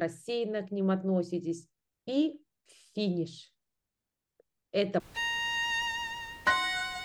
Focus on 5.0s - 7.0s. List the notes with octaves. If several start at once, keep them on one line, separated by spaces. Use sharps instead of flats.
A#5
F#5 C6 F#6 A#6